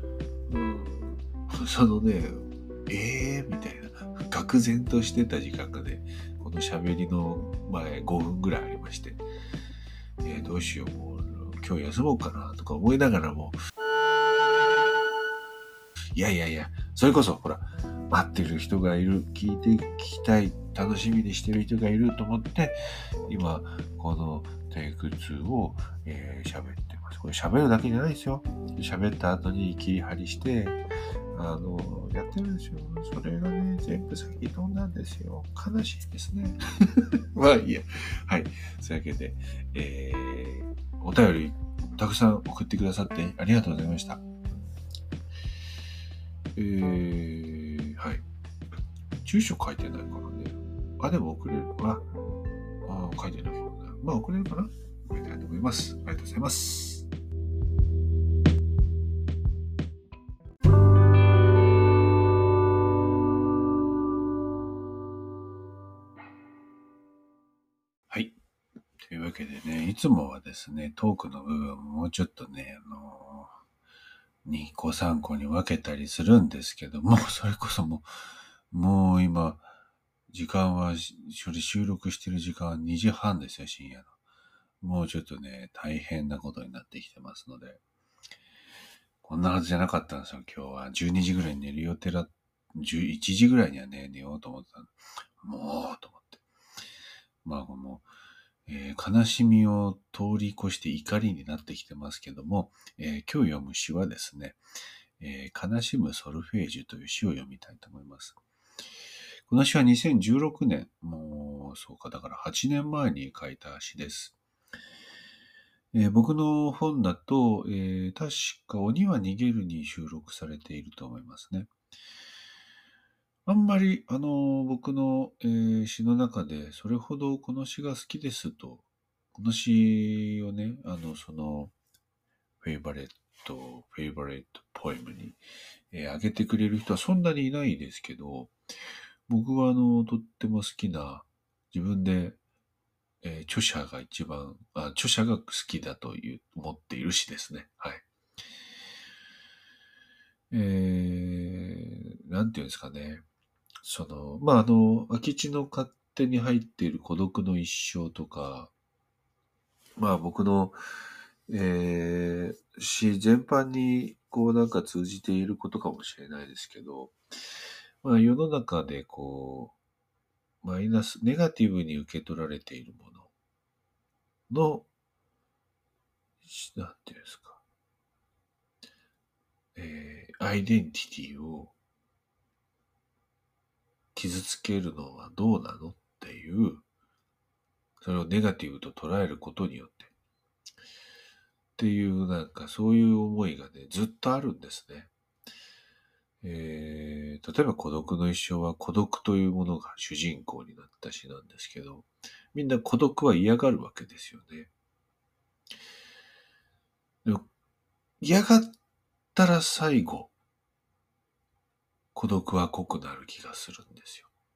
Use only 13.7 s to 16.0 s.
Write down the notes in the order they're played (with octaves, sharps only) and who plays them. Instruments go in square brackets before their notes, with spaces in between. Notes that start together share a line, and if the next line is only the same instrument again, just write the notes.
[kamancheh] A4 F#6